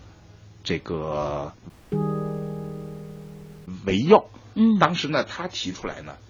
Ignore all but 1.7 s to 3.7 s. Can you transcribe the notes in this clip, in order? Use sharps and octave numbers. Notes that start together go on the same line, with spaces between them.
D#3 G3 G#4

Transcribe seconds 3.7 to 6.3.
为要，嗯当时呢他提出来呢。